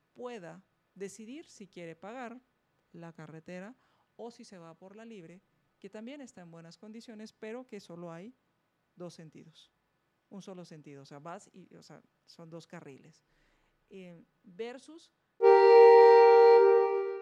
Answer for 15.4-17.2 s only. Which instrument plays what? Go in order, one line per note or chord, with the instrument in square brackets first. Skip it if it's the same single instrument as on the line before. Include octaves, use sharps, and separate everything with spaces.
[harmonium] G4 A#4